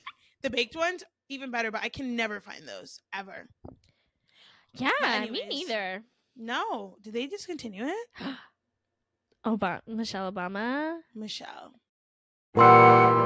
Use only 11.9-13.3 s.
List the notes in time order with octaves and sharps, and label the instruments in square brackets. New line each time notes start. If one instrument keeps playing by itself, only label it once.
[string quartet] A#2 E3 G3 [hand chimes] A#4 C6 E6 [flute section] F#5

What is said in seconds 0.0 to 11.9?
the baked ones even better, but I can never find those ever. Yeah, me neither. No, did they discontinue it? Obama, Michelle Obama. Michelle,